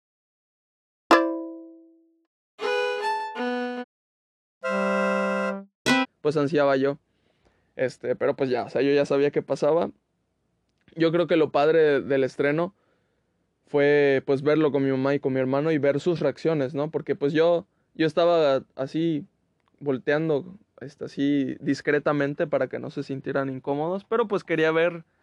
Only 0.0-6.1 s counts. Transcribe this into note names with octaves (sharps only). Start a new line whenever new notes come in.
E4 C5 D5
G#4 B4
A5
B3
G3 C5 E5 F6
C4 B4 E5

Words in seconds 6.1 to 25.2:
pues ansiaba yo. Este, pero pues ya, o sea, yo ya sabía qué pasaba. Yo creo que lo padre del estreno fue pues verlo con mi mamá y con mi hermano y ver sus reacciones, ¿no? Porque pues yo yo estaba así volteando este, así discretamente para que no se sintieran incómodos, pero pues quería ver